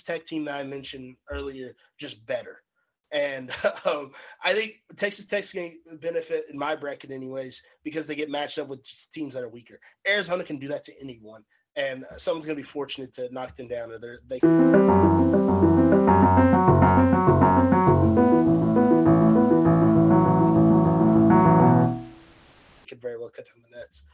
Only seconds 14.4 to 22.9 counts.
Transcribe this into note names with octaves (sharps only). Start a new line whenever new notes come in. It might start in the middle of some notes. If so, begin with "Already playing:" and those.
E3
C4
G3
F#2
E3
C4
G3
F#2
E3
C4
G3
F#2
F#2
C4
F#3
F#1
F#2
C4
F#3
F#1
F#2
C4
F#3
F#1
A2
B3
E3
A1
A2
B3
E3
A1
A2
B3
E3
A1
A2
A1
F#3
A1
A2
A1
F#3
A1
A2
A1
F#3
A1
B2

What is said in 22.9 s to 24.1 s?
could very well cut down the nets.